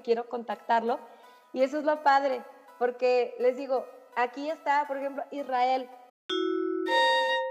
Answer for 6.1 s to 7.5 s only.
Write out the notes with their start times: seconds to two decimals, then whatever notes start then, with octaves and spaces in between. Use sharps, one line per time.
6.30 E4 F#4
6.88 C5 A#5